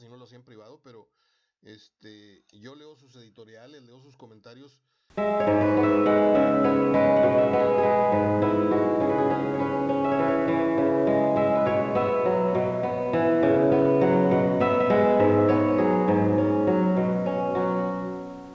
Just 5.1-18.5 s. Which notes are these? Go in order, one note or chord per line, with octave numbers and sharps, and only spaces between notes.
G#3 E5
C#5
G#2
B4
B3
E5
G#3 F#5
C#3 E5
B3 C#5
G#3 B4
F#5
B2
E5
B3
G#4
G#4
G#3 B4
G#2 B4
B3 E4
G#3 F#4
C#3 G#4
B4
G#4
C#4 G#4
C#5
C#4 B4
C#4
E5
C#5
E3 B4
C#5
E3
C#3
G#3
G#3 E5
B4
B2 C#5
B3 E5
F#3
B2
B3
E3
C#3
B3
F#3 F#5
B2 F#5
B3 E5
E5
G#3 F#5
G#2 E5
B3 C#5
F#3 G#4
G#2
C#4
F#3
B2
C#4
F#3 F#4